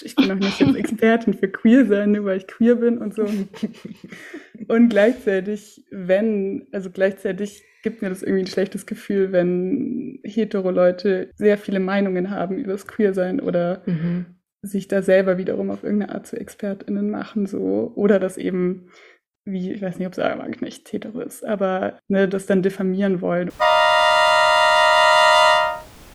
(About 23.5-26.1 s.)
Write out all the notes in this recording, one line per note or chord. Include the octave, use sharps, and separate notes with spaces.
D5 D#5 F5 A#5 B5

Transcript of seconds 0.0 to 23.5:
Ich bin doch nicht jetzt Expertin für queer sein, nur weil ich queer bin und so. Und gleichzeitig, wenn, also gleichzeitig gibt mir das irgendwie ein schlechtes Gefühl, wenn hetero Leute sehr viele Meinungen haben über das Queersein oder mhm. sich da selber wiederum auf irgendeine Art zu ExpertInnen machen, so. Oder das eben, wie, ich weiß nicht, ob Sarah Wagenknecht hetero ist, aber ne, das dann diffamieren wollen,